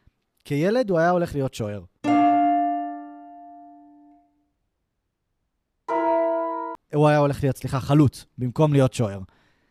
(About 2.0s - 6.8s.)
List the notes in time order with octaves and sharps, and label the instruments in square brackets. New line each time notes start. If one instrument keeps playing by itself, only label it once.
[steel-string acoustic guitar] D4 F5
[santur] E4 A#4 B5